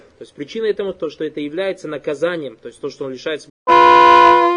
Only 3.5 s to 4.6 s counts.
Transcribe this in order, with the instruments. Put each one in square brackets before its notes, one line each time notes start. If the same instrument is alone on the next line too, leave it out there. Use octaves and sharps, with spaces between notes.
[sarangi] F4 [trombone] B4